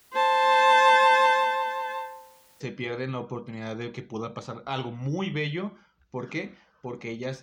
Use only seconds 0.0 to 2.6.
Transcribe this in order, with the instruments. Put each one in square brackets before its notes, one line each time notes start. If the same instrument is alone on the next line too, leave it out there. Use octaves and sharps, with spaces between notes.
[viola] C5 A5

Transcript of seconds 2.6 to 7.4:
se pierden la oportunidad de que pueda pasar algo muy bello. ¿Por qué? Porque ellas